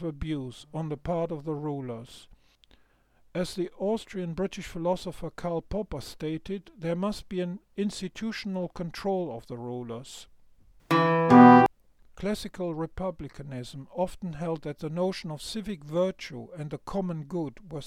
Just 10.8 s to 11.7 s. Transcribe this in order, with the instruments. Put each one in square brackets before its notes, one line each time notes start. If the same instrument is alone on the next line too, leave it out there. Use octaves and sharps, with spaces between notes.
[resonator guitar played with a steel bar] E3
[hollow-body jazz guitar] B2 [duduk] B3 [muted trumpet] G4